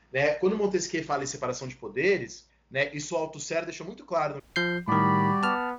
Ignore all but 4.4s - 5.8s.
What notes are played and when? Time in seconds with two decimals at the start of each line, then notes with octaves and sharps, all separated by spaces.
4.56 F3 G6 C7
4.88 A2 D#3 G3 F#4 G4 D5 B5
5.43 B3 A5 F6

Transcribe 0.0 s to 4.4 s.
Né? Quando Montesquieu fala em separação de poderes, né, isso o Althusser deixa muito claro no